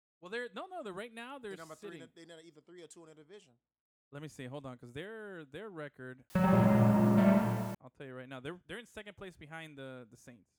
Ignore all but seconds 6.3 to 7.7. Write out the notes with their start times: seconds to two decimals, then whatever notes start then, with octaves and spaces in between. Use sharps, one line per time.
6.35 F#3
6.44 G3
6.53 A#2 F#3 G#3
6.75 A#2
6.96 A#2
7.17 G3 A3